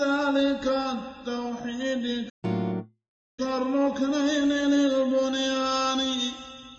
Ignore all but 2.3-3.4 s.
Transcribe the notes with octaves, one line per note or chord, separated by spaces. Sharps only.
A2 F#3 A#3 D4 F4